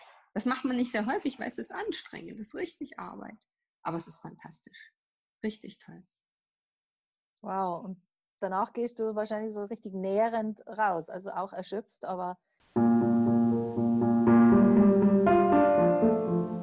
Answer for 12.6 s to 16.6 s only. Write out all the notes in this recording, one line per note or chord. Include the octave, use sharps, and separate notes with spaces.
A#2
A#2
A#2
A#3
A#2
A#2
A#2
G3
G3
G3
F4
D4
F3
A3
F3